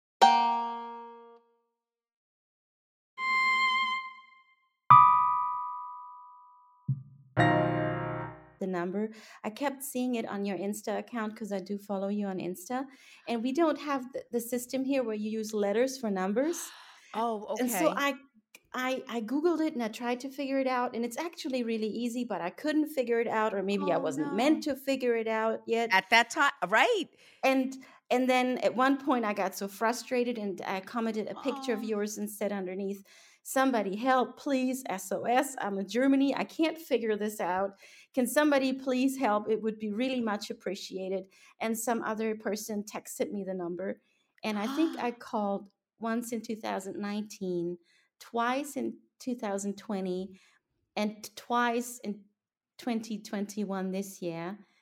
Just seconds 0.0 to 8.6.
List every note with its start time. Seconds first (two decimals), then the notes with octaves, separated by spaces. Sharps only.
0.21 A#3 F#5 G5
3.21 C6
4.90 B5 D6 D#6
7.37 B1 D#3 F3 F5 A#6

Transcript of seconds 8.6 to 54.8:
the number. I kept seeing it on your Insta account because I do follow you on Insta. And we don't have the, the system here where you use letters for numbers. Oh, okay. And so I I I googled it and I tried to figure it out and it's actually really easy, but I couldn't figure it out or maybe I Oh, wasn't meant to figure it out yet. At that time, right. and and then at one point I got so frustrated and I commented a picture of Oh. yours and said underneath, somebody help, please, SOS. I'm in Germany. I can't figure this out. Can somebody please help? It would be really much appreciated. And some other person texted me the number. And I think I called once in 2019, twice in 2020, and twice in 2021 this year.